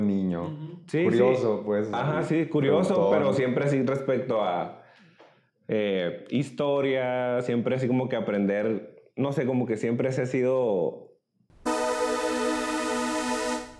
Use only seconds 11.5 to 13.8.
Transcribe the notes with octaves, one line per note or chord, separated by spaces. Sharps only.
B3 D#4 A4 B4 D#5 A5